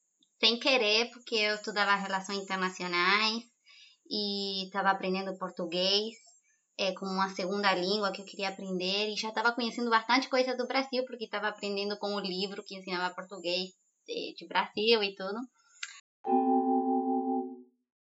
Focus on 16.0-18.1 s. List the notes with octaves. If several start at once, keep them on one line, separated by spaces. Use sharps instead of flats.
B3 C4 F#4 A4 G5 G#5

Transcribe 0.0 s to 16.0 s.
sem querer, porque eu estudava relações internacionais e estava aprendendo português é, como uma segunda língua que eu queria aprender e já estava conhecendo bastante coisa do Brasil, porque estava aprendendo com o livro que ensinava português de, de Brasil e tudo.